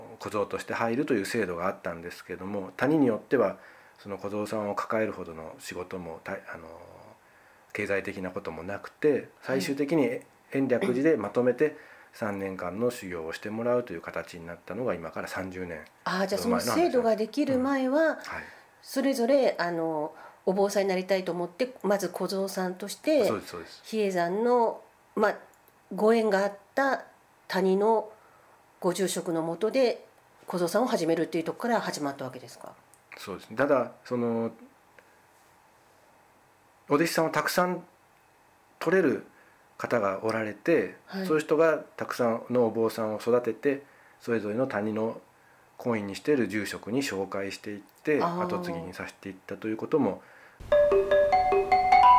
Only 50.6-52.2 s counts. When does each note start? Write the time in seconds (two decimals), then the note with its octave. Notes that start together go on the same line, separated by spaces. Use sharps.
50.72 D5
50.92 G4
51.11 D5
51.32 F#5
51.52 G4
51.72 F#5
51.92 F#5 G5
52.03 B5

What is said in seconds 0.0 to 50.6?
小僧として入るという制度があったんですけども谷によってはその小僧さんを抱えるほどの仕事もたあの経済的なこともなくて最終的に延暦寺でまとめて 3年間の修行をしてもらうという形になったのが今から30年ああじゃあその制度ができる前ははい。それぞれあのお坊さんになりたいと思ってまず小僧さんとして比叡山の、まあ、ご縁があった谷のご住職のもとで小僧さんを始めるっていうところから始まったわけですか？そうですね。ただそのお弟子さんをたくさん取れる方がおられて、はい。そういう人がたくさんのお坊さんを育ててそれぞれの谷の婚姻にしている住職に紹介していって後継ぎにさせていったということも